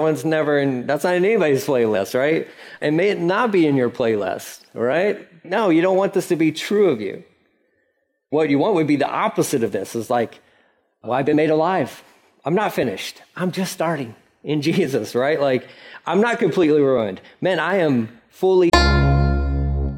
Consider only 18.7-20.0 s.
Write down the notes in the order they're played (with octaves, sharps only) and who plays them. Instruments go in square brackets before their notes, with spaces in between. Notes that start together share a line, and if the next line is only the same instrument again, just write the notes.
[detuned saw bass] C#2 [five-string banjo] F4